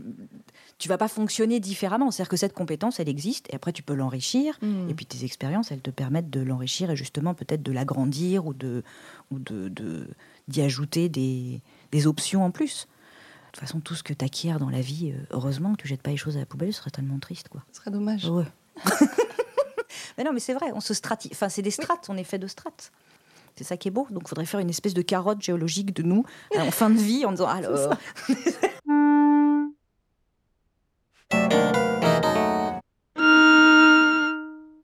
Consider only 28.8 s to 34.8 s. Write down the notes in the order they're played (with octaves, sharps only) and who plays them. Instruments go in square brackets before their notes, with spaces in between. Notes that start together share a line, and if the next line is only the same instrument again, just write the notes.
[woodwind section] D4
[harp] C3 F#3 A3 [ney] D5 [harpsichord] E5
[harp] D#2 F#5 A5 [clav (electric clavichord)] D#3 [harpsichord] D4 [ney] A#4
[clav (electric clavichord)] B4 [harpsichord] F5
[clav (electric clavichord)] D#3 A#4 [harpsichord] E3 D#4 [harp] G#4 [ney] E5
[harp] F#2 G#4 A#5 [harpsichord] D#4 [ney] A5
[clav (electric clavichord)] A3 [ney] F#5
[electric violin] D#4 F6